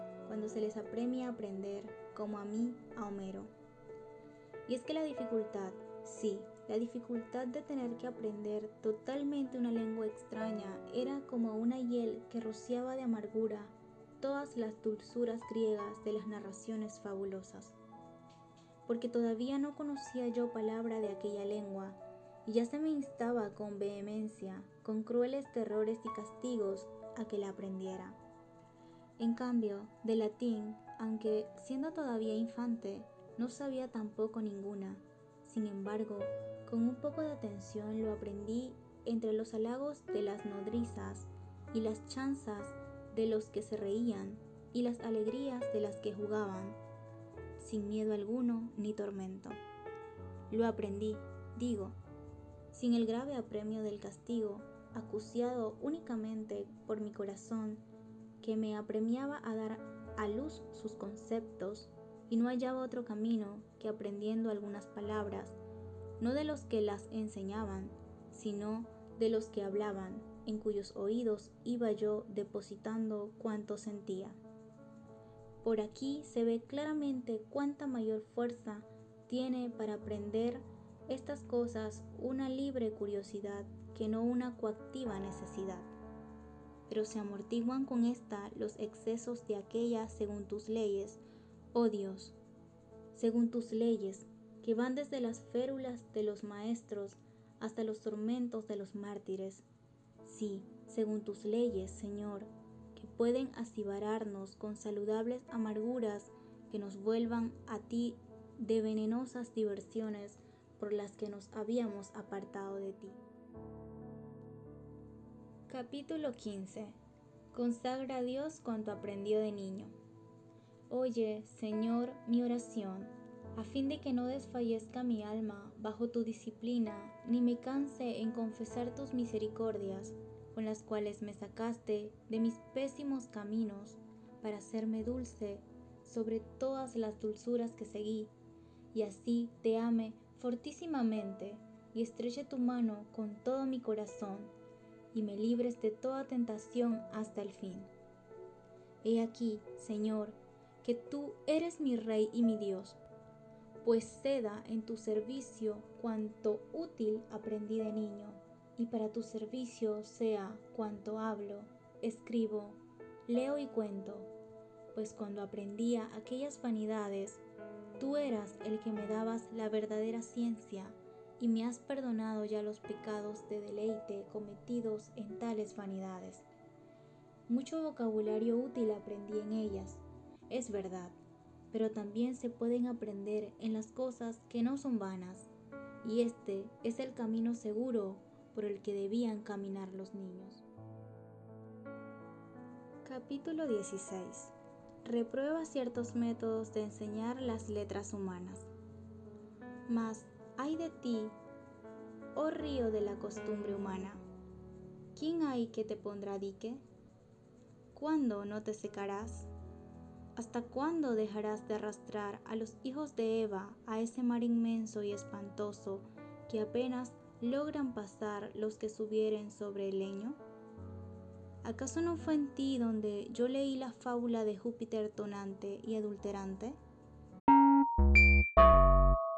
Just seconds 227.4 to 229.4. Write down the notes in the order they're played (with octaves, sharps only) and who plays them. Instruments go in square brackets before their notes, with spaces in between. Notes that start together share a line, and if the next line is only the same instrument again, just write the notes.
[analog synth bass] C#4 [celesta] A#5
[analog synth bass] C#2
[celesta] D7
[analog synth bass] B1 [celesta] E5 C#6 D#6
[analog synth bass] F#1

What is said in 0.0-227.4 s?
cuando se les apremia a aprender, como a mí, a Homero. Y es que la dificultad, sí, la dificultad de tener que aprender totalmente una lengua extraña era como una hiel que rociaba de amargura todas las dulzuras griegas de las narraciones fabulosas. Porque todavía no conocía yo palabra de aquella lengua, y ya se me instaba con vehemencia, con crueles terrores y castigos, a que la aprendiera. En cambio, de latín, aunque siendo todavía infante, no sabía tampoco ninguna. Sin embargo, con un poco de atención lo aprendí entre los halagos de las nodrizas y las chanzas de los que se reían y las alegrías de las que jugaban, sin miedo alguno ni tormento. Lo aprendí, digo, sin el grave apremio del castigo, acuciado únicamente por mi corazón, que me apremiaba a dar a luz sus conceptos, y no hallaba otro camino que aprendiendo algunas palabras, no de los que las enseñaban, sino de los que hablaban, en cuyos oídos iba yo depositando cuanto sentía. Por aquí se ve claramente cuánta mayor fuerza tiene para aprender estas cosas una libre curiosidad que no una coactiva necesidad. Pero se amortiguan con esta los excesos de aquella según tus leyes, oh Dios, según tus leyes, que van desde las férulas de los maestros hasta los tormentos de los mártires. Sí, según tus leyes, Señor, que pueden asibararnos con saludables amarguras que nos vuelvan a ti de venenosas diversiones por las que nos habíamos apartado de ti. Capítulo 15. Consagra a Dios cuanto aprendió de niño. Oye, Señor, mi oración, a fin de que no desfallezca mi alma bajo tu disciplina, ni me canse en confesar tus misericordias, con las cuales me sacaste de mis pésimos caminos, para hacerme dulce sobre todas las dulzuras que seguí, y así te ame fortísimamente y estreche tu mano con todo mi corazón y me libres de toda tentación hasta el fin. He aquí, Señor, que tú eres mi Rey y mi Dios, pues ceda en tu servicio cuanto útil aprendí de niño, y para tu servicio sea cuanto hablo, escribo, leo y cuento, pues cuando aprendía aquellas vanidades, Tú eras el que me dabas la verdadera ciencia y me has perdonado ya los pecados de deleite cometidos en tales vanidades. Mucho vocabulario útil aprendí en ellas, es verdad, pero también se pueden aprender en las cosas que no son vanas, y este es el camino seguro por el que debían caminar los niños. Capítulo 16 reprueba ciertos métodos de enseñar las letras humanas. Mas, hay de ti, oh río de la costumbre humana, ¿quién hay que te pondrá dique? ¿Cuándo no te secarás? ¿Hasta cuándo dejarás de arrastrar a los hijos de Eva a ese mar inmenso y espantoso que apenas logran pasar los que subieren sobre el leño? ¿Acaso no fue en ti donde yo leí la fábula de Júpiter tonante y adulterante?